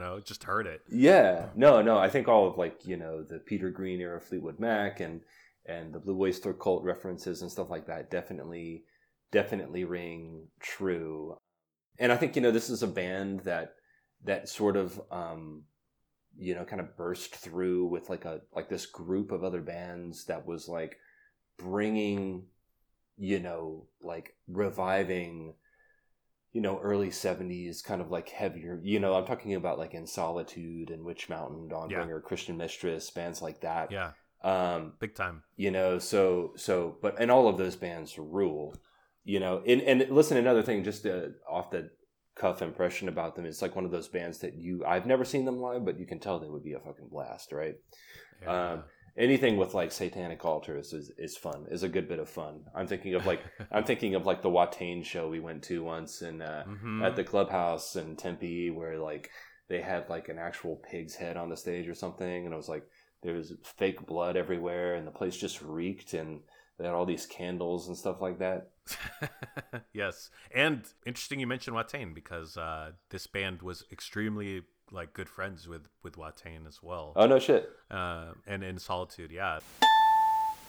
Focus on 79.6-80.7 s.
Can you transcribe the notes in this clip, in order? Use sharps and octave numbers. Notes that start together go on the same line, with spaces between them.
A5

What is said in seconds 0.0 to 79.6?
know just heard it. Yeah, no, no. I think all of like you know the Peter Green era Fleetwood Mac and and the Blue Oyster Cult references and stuff like that definitely definitely ring true. And I think you know this is a band that that sort of um, you know kind of burst through with like a like this group of other bands that was like bringing you know like reviving you know, early 70s, kind of like heavier, you know, I'm talking about like In Solitude and Witch Mountain, Dawnbringer, Christian Mistress, bands like that. Yeah, Um, big time. you know, so, so, but, and all of those bands rule, you know, and, and listen, another thing, just uh, off the cuff impression about them. It's like one of those bands that you I've never seen them live, but you can tell they would be a fucking blast, right? Yeah. Um, anything with like satanic altars is, is fun. Is a good bit of fun. I'm thinking of like I'm thinking of like the Watain show we went to once in uh, Mhm. at the clubhouse in Tempe, where like they had like an actual pig's head on the stage or something, and it was like there was fake blood everywhere, and the place just reeked, and they had all these candles and stuff like that. yes, and interesting you mentioned Watain because uh, this band was extremely like good friends with with Watain as well. Oh no shit! uh, and in solitude yeah